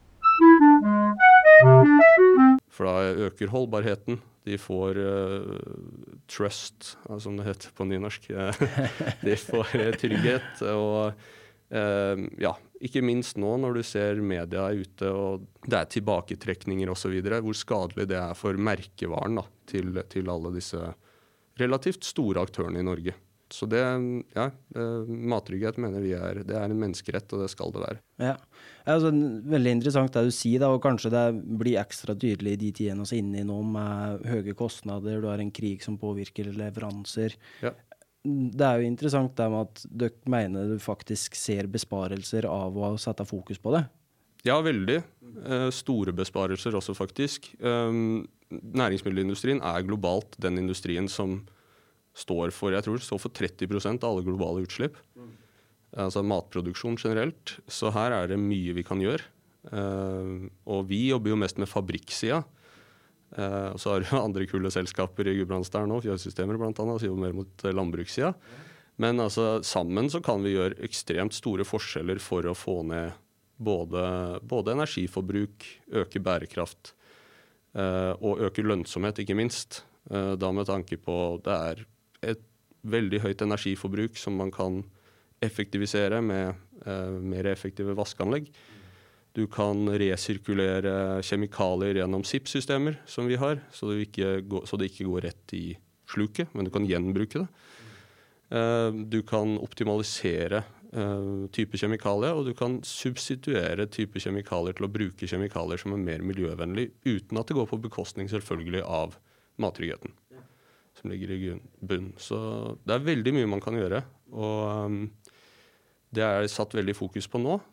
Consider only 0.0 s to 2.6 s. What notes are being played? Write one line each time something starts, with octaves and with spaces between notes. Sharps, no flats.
E6
E4
D4
G#3
F#5
D#5
C3
D4
E5
F#4
C4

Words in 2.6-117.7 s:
For da øker holdbarheten. De får uh, trust, som det heter på nynorsk. de får trygghet. Og uh, ja, ikke minst nå når du ser media er ute og det er tilbaketrekninger osv., hvor skadelig det er for merkevaren da, til, til alle disse relativt store aktørene i Norge. Så det, ja, mattrygghet mener vi er, det er en menneskerett, og det skal det være. Ja, altså, Veldig interessant det du sier, da, og kanskje det blir ekstra tydelig i de tidene vi er inne i nå, med høye kostnader, du har en krig som påvirker leveranser. Ja. Det er jo interessant det med at dere mener du faktisk ser besparelser av å sette fokus på det. Ja, veldig. Eh, store besparelser også, faktisk. Um, næringsmiddelindustrien er globalt den industrien som står for jeg tror, står for 30% av alle globale utslipp. Altså matproduksjon generelt. Så her er det mye vi kan gjøre. Uh, og vi jobber jo mest med fabrikksida. Uh, og så har du andre kule selskaper i Gudbrandsdalen nå, Fjøssystemer bl.a., som jobber mer mot landbrukssida. Men altså, sammen så kan vi gjøre ekstremt store forskjeller for å få ned både, både energiforbruk, øke bærekraft og øke lønnsomhet, ikke minst. da med tanke på det er et veldig høyt energiforbruk som man kan effektivisere med eh, mer effektive vaskeanlegg. Du kan resirkulere kjemikalier gjennom SIP-systemer, som vi har, så det, går, så det, ikke går rett i sluket, men du kan gjenbruke det. Eh, du kan optimalisere uh, type kjemikalier, og du kan substituere type kjemikalier til å bruke kjemikalier som er mer miljøvennlig, uten at det går på bekostning selvfølgelig av mattryggheten som ligger i bunn. Så det er veldig mye man kan gjøre. Og um, det er satt veldig fokus på nå.